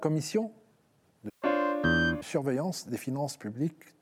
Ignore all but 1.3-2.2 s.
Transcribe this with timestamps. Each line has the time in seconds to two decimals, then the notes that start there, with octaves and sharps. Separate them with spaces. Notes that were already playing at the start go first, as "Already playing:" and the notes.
1.44 D4 F4 C5 C#5
1.84 E2 G6